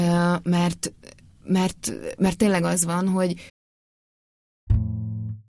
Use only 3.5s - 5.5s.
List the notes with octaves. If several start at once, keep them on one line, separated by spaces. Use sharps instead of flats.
F2 A2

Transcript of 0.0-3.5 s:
mert, mert, mert tényleg az van, hogy,